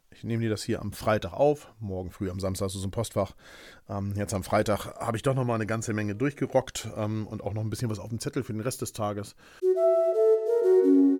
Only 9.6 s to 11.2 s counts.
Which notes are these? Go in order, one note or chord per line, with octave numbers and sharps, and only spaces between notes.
F#4
E5
A4
A#4
F#4
C#4